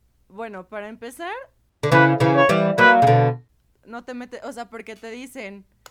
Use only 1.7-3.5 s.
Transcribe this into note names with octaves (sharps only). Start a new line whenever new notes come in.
D3
C#3 E3 B4
C#3 E3
C#5
E3 G3
F#3 A#3 B4
C#3
B2 D3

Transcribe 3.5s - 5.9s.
no te metes, o sea, porque te dicen,